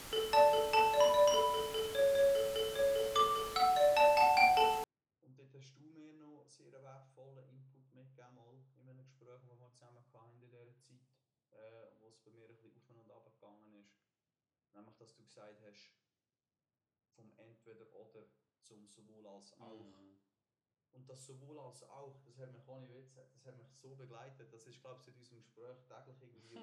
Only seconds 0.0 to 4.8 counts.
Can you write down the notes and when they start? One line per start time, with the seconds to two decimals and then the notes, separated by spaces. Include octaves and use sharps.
0.13 A4
0.33 D5 A5
0.53 A4
0.73 A4 A5
0.94 D5
1.00 B5
1.14 D5
1.28 B5
1.34 A4
1.54 A4
1.74 A4
1.95 C#5
2.15 C#5
2.35 A4
2.56 A4
2.75 C#5
2.95 A4
3.15 A4 D6
3.36 A4
3.56 F#5 E6
3.76 D5
3.97 D5 A5
4.17 F#5 A5
4.37 F#5 G5
4.57 A4 A5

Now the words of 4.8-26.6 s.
Und dort hast du mir noch sehr wertvollen Input mitgegeben, mal in einem Gespräch, das wir zusammen hatten in dieser Zeit, äh, wo es bei mir ein bisschen auf und ab gegangen ist. Nämlich, dass du gesagt hast, vom Entweder-Oder zum sowohl als auch. Mhm. Und das sowohl als auch, das hat mich ohne Witz, das hat mich so begleitet, das ist glaube ich in unserem Gespräch täglich irgendwie